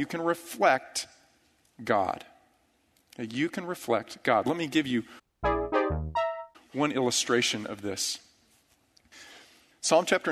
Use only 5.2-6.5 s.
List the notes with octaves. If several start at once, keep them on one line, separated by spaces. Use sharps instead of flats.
A#1 E4 G#4 D5
D#4 G4 G#4 C5 D5
D#2
E5 A#5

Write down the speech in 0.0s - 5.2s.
you can reflect God you can reflect God. Let me give you